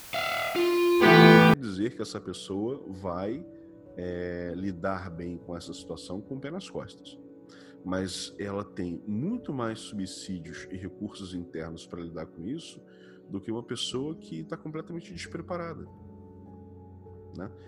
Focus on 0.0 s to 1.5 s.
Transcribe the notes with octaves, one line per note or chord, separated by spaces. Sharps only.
E5 F5
F4
E3 A3 B3 G4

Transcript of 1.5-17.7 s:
dizer que essa pessoa vai é, lidar bem com essa situação com o pé nas costas. Mas ela tem muito mais subsídios e recursos internos para lidar com isso do que uma pessoa que está completamente despreparada. Né?